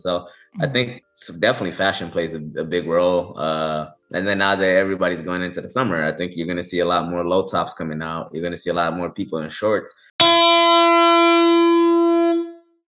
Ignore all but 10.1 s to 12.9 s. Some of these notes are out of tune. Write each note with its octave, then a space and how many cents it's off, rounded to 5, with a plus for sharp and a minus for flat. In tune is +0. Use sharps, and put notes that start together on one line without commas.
E4 +45